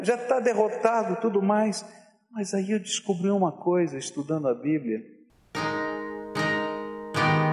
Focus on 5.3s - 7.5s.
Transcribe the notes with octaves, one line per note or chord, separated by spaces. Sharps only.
G#3 D#4 A#4
G#3 D#4 A#4
D#3 G#3 B3 G4 A#4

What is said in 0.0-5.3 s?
já está derrotado tudo mais. Mas aí eu descobri uma coisa, estudando a Bíblia,